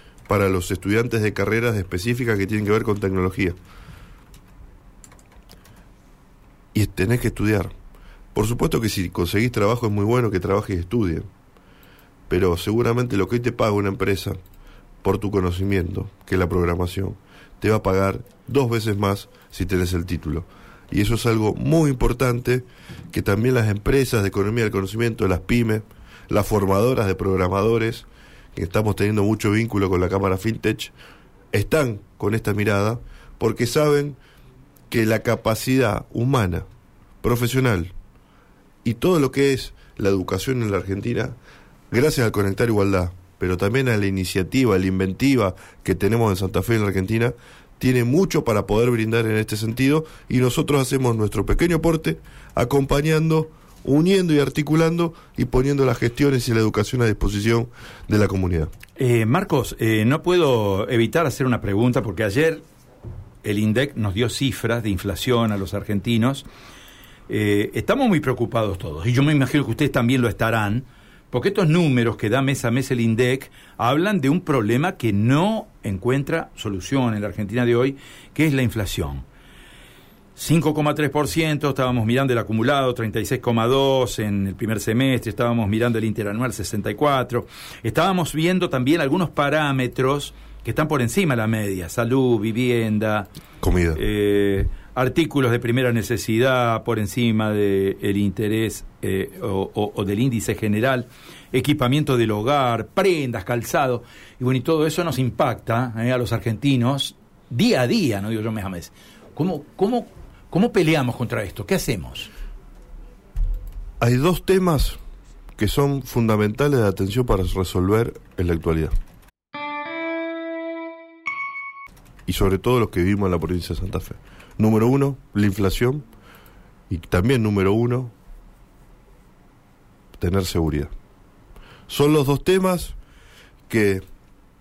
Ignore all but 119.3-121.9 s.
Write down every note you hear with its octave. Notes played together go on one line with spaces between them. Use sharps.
D4
E4
C#6